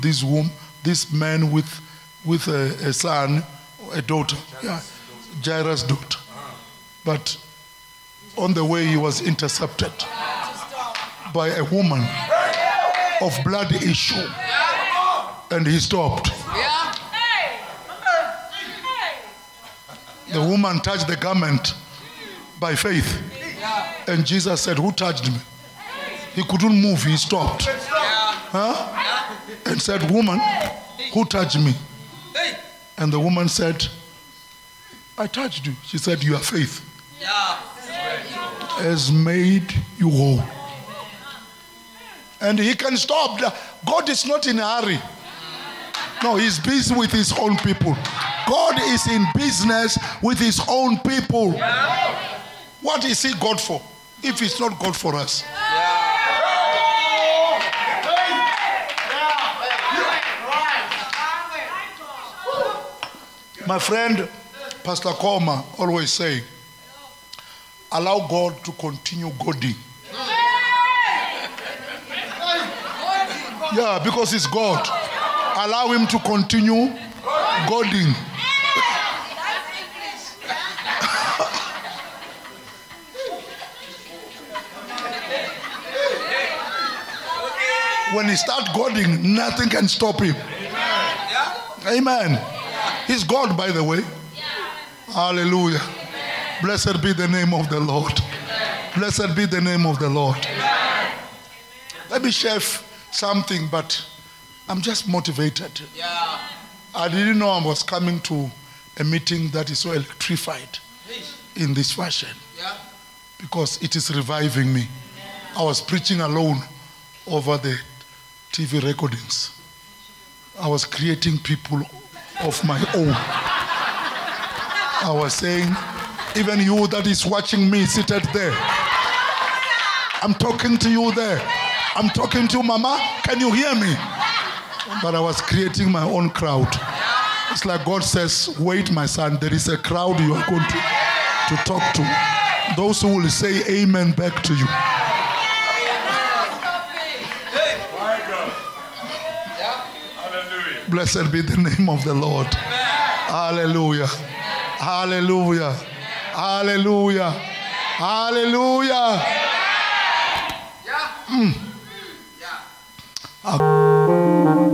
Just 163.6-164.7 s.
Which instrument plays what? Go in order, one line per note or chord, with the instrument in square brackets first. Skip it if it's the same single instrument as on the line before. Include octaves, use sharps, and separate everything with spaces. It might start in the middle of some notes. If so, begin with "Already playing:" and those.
Already playing: [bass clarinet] D#3 [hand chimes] G#4
[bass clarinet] F3 [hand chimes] F4
[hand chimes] D#4
D4
[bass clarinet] D#3 [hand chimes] D#4
[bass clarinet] F3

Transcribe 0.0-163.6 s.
this womb, this man with, with a, a son, a daughter, yeah, Jairus' daughter. But on the way, he was intercepted by a woman of blood issue, and he stopped. The woman touched the garment by faith, and Jesus said, "Who touched me?" He couldn't move. He stopped. Huh? And said, Woman, who touched me? And the woman said, I touched you. She said, Your faith has made you whole. And he can stop. God is not in a hurry. No, he's busy with his own people. God is in business with his own people. What is he God for? If it's not God for us. My friend, Pastor Koma, always say, allow God to continue goading. Yeah, because it's God. Allow Him to continue goading. When He start goading, nothing can stop Him. Amen. He's God, by the way. Hallelujah. Blessed be the name of the Lord. Blessed be the name of the Lord. Let me share something, but I'm just motivated. Yeah. I didn't know I was coming to a meeting that is so electrified in this fashion Yeah. because it is reviving me. I was preaching alone over the TV recordings. I was creating people of my own. I was saying, even you that is watching me seated there, I'm talking to you there. I'm talking to you, Mama. Can you hear me? But I was creating my own crowd. It's like God says, Wait, my son, there is a crowd you are going to, to talk to. Those who will say amen back to you. Blessed be the name of the Lord. Hallelujah. Hallelujah. Hallelujah. Hallelujah. Mm. Our